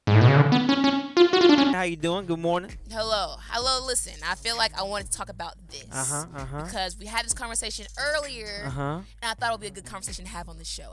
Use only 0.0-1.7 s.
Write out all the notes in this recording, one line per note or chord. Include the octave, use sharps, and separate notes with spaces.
G#2
A2
B2
C#3
D3
B3
C#4
C#4
F4
F#4
F4
D4
C#4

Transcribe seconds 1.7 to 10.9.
How you doing? Good morning. Hello, hello. Listen, I feel like I wanted to talk about this Uh-huh, uh-huh. because we had this conversation earlier, Uh-huh. and I thought it would be a good conversation to have on the show.